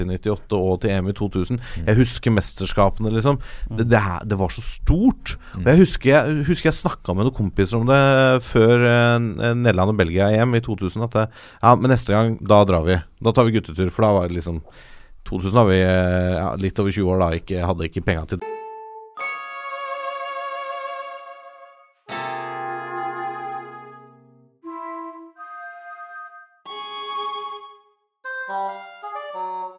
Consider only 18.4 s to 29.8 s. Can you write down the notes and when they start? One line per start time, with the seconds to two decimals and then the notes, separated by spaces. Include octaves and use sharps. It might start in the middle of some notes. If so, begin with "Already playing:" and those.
18.41 A4
19.17 C#5 F5 D#6 C#7
22.09 C3 A#3 F4 G#4 A4 G5
24.64 E4 C6
25.37 F5 D#6 G6
26.67 G#4 C#6
28.25 C5
28.48 G3
28.68 F5
29.03 G#4
29.15 D5
29.34 F#3